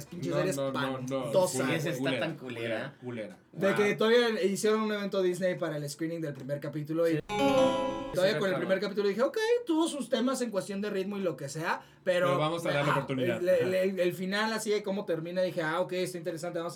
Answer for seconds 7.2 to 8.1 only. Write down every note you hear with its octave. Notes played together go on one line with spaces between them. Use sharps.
G#3
C#4
C4
E4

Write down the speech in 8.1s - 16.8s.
todavía con el primer capítulo dije, ok, tuvo sus temas en cuestión de ritmo y lo que sea, pero... Pero vamos a darle ajá, oportunidad. El, el- el- el final así de cómo termina, dije, ah, ok, está interesante, vamos